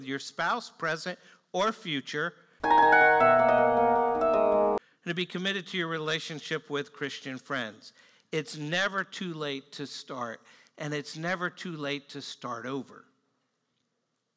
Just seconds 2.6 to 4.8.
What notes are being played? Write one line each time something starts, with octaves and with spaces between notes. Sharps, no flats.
D#3 G#5
A#5
D#3 G#5
F#5
D#3
B2 E5
A#3
D#5
A#3
A#3
A#3
D#3
E5
G#3 D#5
G#3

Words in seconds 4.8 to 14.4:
and to be committed to your relationship with Christian friends. It's never too late to start, and it's never too late to start over.